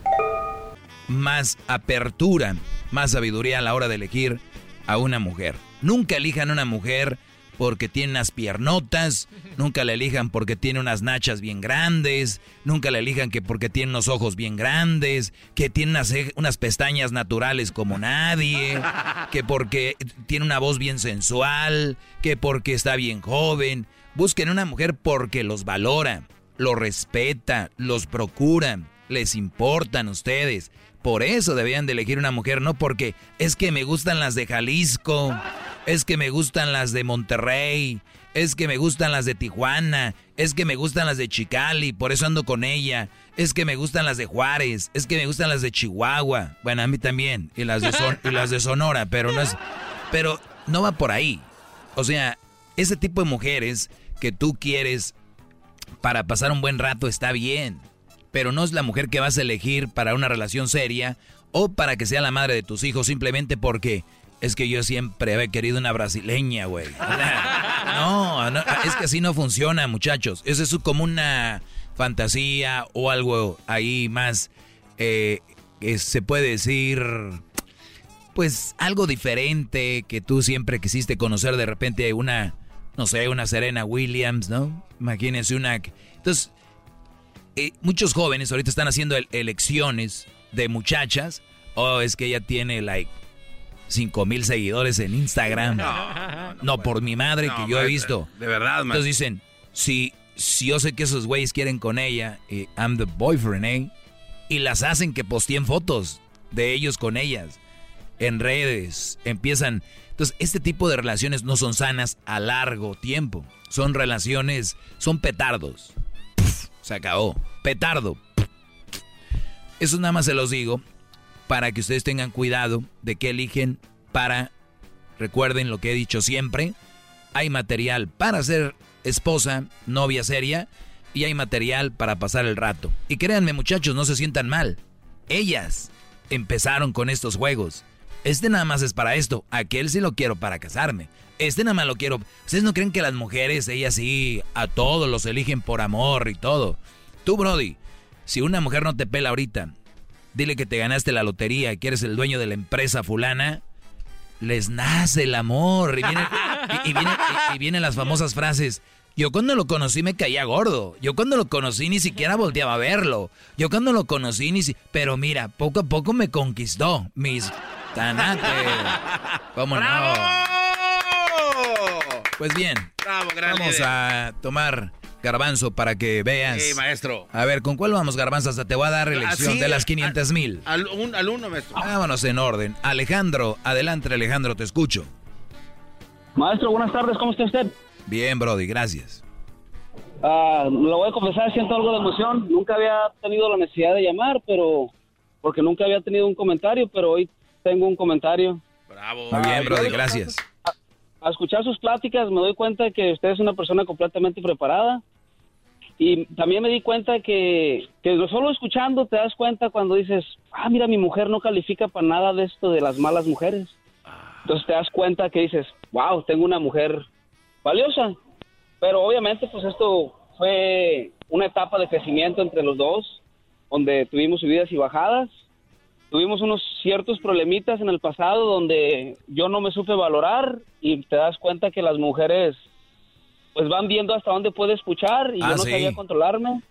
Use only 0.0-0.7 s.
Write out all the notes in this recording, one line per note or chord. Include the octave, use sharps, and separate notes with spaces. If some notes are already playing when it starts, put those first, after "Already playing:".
G5
E5
A4